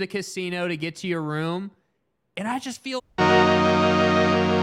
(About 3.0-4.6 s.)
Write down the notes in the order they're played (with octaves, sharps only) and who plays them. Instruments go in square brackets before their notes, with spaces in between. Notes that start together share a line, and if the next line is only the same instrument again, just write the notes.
[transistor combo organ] F#2 D#3 A#3 D#4 F#4 A#4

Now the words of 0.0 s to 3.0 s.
the casino to get to your room. And I just feel